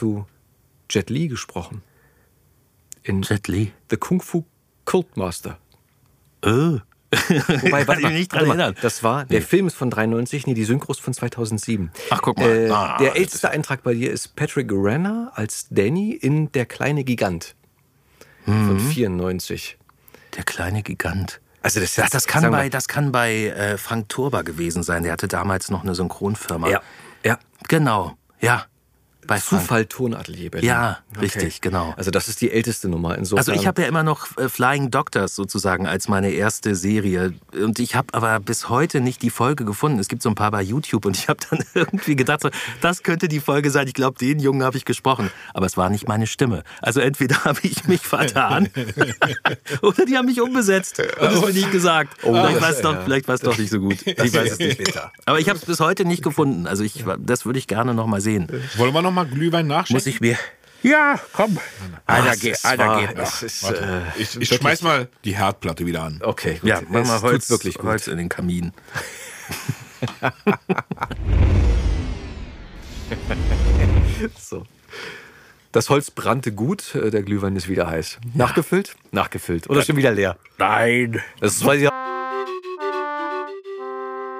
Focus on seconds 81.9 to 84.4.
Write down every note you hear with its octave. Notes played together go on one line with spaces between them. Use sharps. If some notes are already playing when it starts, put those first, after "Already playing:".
Already playing: C4
F#4
G4
F#4
F#4
D4 G4
F#4
E4
F#4
G4
G4
C4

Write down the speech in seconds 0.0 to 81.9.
du Jet Li gesprochen. In Jet Li. The Kung Fu Cult Master. Oh. Wobei, ich mich nicht dran warte mal, erinnern. Das war, der Film ist von 93, nee, die Synchros von 2007. Ach, guck mal. Äh, Ah, der älteste Eintrag bei dir ist Patrick Renner als Danny in Der kleine Gigant Mhm. von 94. Der kleine Gigant. Also das, Das, das kann bei, das kann bei äh, Frank Turber gewesen sein. Der hatte damals noch eine Synchronfirma. Ja, ja. Genau, ja. Bei. Zufall Tonatelier Berlin. Ja, richtig, genau. Also das ist die älteste Nummer insofern. Also ich habe ja immer noch äh, Flying Doctors sozusagen als meine erste Serie und ich habe aber bis heute nicht die Folge gefunden. Es gibt so ein paar bei YouTube und ich habe dann irgendwie gedacht, so, das könnte die Folge sein. Ich glaube, den Jungen habe ich gesprochen, aber es war nicht meine Stimme. Also entweder habe ich mich vertan oder die haben mich umbesetzt und es mir nicht gesagt. vielleicht war es doch, vielleicht doch nicht so gut. Ich weiß es nicht. Aber ich habe es bis heute nicht gefunden. Also ich, das würde ich gerne noch mal sehen. Wollen wir noch mal Glühwein nachschenken? Muss ich mir Ja, komm. Einer, es geht, ist einer geht noch. Ist, Warte, äh, ich ich schmeiß mal die Herdplatte wieder an. okay, gut. Ja, mach es mal tut Holz, wirklich gut. Holz in den Kamin. So. Das Holz brannte gut, äh, der Glühwein ist wieder heiß. Nachgefüllt? Nachgefüllt. Oder schon wieder leer? Nein, Das war ja